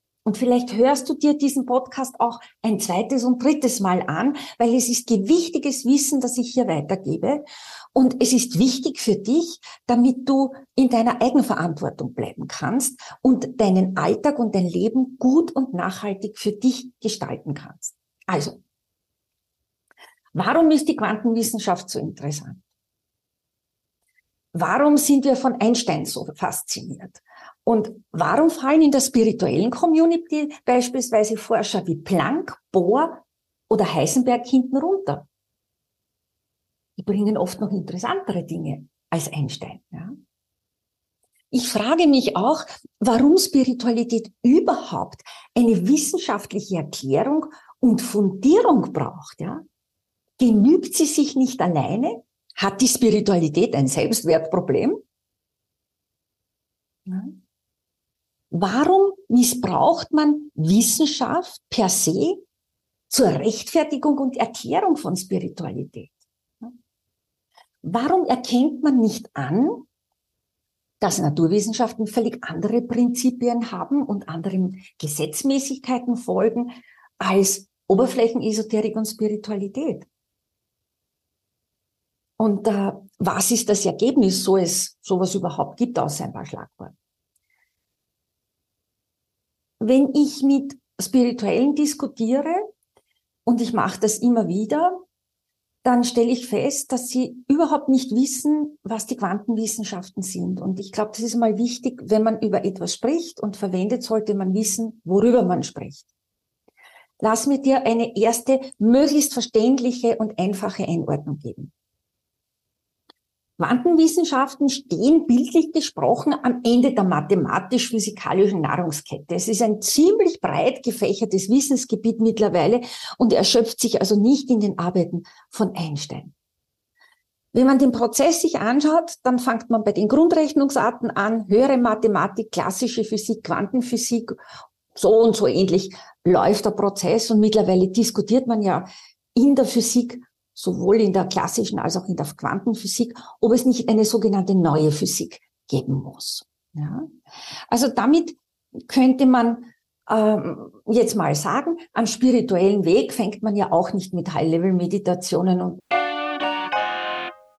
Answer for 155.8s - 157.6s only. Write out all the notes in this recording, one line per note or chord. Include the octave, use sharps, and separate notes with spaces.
D4 F#4 D5 F5 F#5
D4 F#4 D5 F#5 A#5
F4 C5 D#5 F#5 G#5